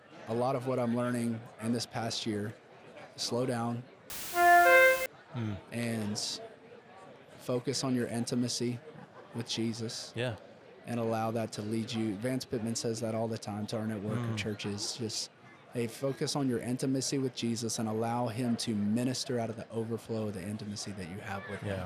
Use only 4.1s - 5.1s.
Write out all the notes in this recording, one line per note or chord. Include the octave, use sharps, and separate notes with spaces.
F4
C5